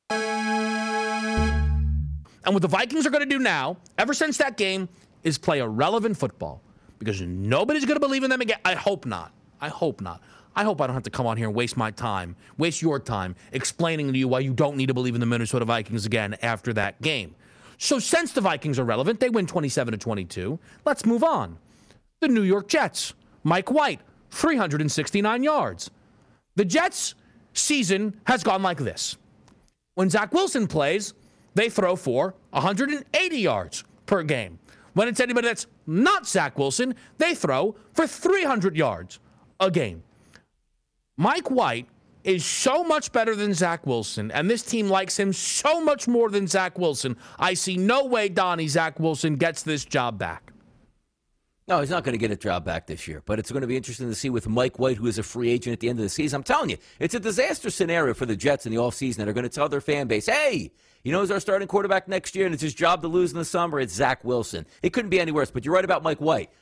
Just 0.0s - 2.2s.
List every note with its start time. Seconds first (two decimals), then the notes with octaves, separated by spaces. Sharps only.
0.10 A3 G#5
1.37 D2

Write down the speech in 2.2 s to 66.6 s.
And what the Vikings are going to do now, ever since that game, is play irrelevant football because nobody's going to believe in them again. I hope not. I hope not. I hope I don't have to come on here and waste my time, waste your time explaining to you why you don't need to believe in the Minnesota Vikings again after that game. So since the Vikings are relevant, they win 27 to 22. Let's move on. The New York Jets, Mike White, 369 yards. The Jets' season has gone like this. When Zach Wilson plays, they throw for 180 yards per game. When it's anybody that's not Zach Wilson, they throw for 300 yards a game. Mike White is so much better than Zach Wilson, and this team likes him so much more than Zach Wilson. I see no way Donnie Zach Wilson gets this job back. No, he's not going to get a job back this year, but it's going to be interesting to see with Mike White, who is a free agent at the end of the season. I'm telling you, it's a disaster scenario for the Jets in the offseason that are going to tell their fan base, hey, you know who's our starting quarterback next year and it's his job to lose in the summer? It's Zach Wilson. It couldn't be any worse, but you're right about Mike White.